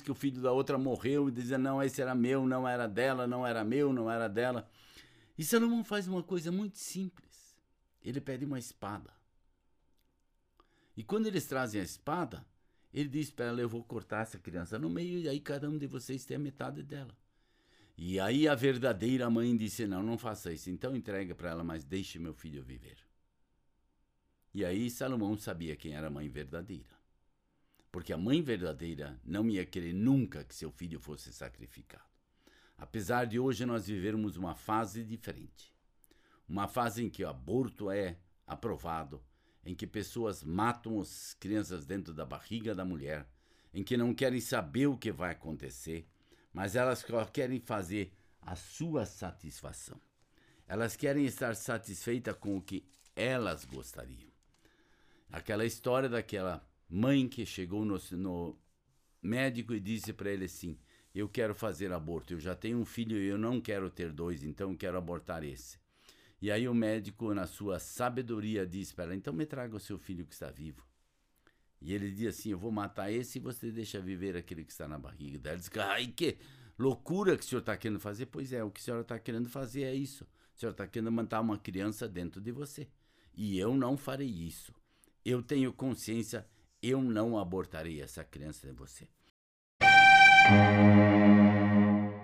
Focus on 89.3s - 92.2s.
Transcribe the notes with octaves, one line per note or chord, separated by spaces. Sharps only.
G5
G#2